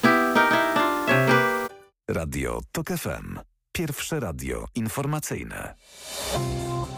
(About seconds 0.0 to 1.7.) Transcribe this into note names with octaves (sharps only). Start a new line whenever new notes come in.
B3 E4 G4
D#4 G4 A#4
D#4 E4
D4 F4
C3 C#5 E5
A#3 G4 B4